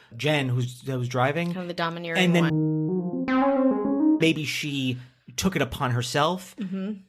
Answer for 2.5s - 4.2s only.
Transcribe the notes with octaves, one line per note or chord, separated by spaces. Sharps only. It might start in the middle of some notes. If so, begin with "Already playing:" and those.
Already playing: D#3
F#3
F3
C4
C4
C#4
C4
G#3
C#4
D#4